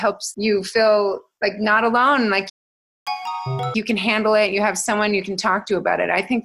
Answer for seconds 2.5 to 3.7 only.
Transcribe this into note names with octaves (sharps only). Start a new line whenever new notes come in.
F#5 G#5 C#6
A#5 D#6
C3
B4 F#5 E6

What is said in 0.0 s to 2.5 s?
helps you feel like not alone, like